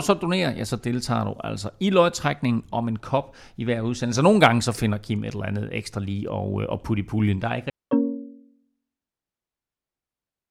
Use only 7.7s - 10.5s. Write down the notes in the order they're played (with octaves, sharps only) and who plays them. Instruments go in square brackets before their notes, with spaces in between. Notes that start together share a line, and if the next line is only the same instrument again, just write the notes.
[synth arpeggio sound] A#3 C#4 A#4 C#5